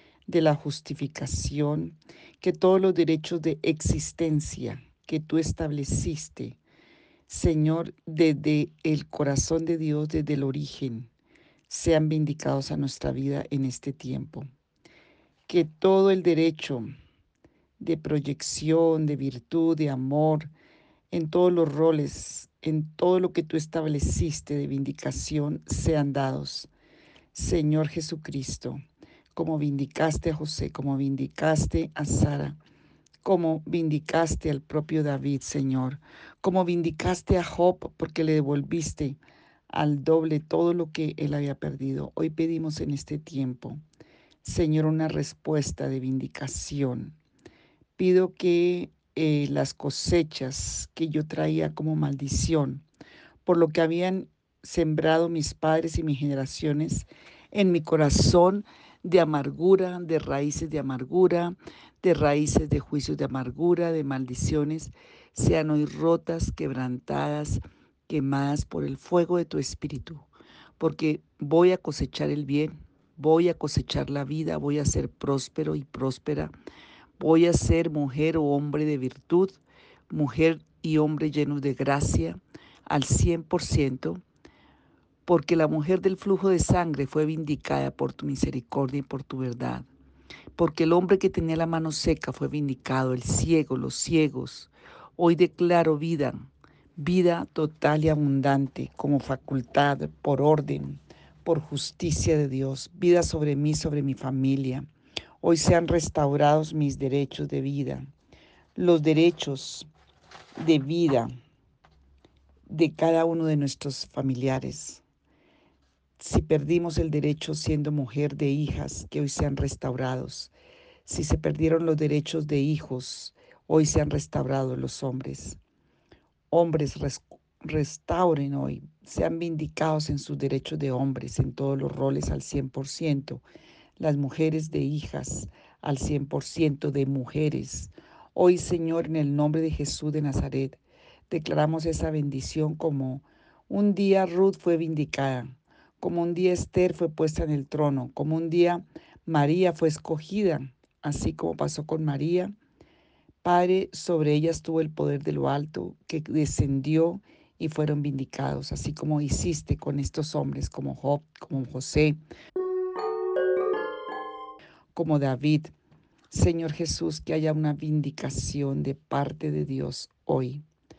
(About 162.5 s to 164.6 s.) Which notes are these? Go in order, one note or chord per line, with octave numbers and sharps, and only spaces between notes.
F#4
E4 A4 G5
C5 D5
F#4 G#4 A4
D#4 B4 C6
D#4 G5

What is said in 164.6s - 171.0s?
como David. Señor Jesús, que haya una vindicación de parte de Dios hoy,